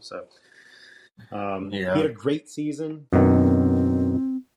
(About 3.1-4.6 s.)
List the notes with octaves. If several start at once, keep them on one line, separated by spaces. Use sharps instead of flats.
F#2 B2 D#3 C4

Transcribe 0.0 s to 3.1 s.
So um, Yeah. he had a great season.